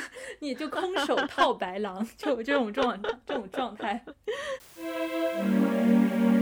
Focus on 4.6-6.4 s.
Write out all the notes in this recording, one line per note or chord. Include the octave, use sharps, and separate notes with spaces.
E4 C5 E5
G3 A#3 C#4